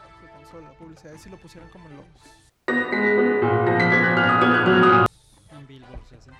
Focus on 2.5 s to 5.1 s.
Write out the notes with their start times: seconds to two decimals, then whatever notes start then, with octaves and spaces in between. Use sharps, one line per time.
2.68 B3 A#6
2.92 G#3 B6
3.18 B3
3.42 A#2
3.67 F3 A#6
3.80 B6
3.92 B3 G#6
4.04 F#6
4.17 A#2 F6
4.29 D#6
4.41 B3 G#6
4.54 F#6
4.66 F#3 F6
4.83 D#6
4.91 A#2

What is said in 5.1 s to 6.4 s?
En billboards y así.